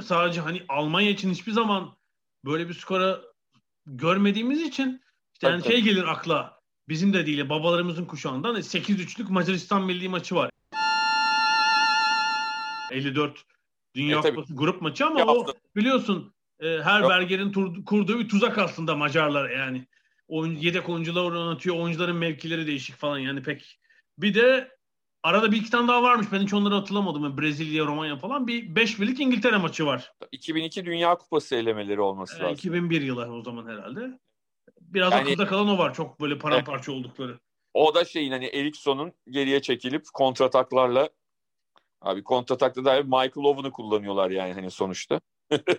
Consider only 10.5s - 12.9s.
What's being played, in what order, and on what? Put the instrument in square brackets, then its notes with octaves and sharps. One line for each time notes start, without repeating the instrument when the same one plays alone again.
[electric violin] A5 F6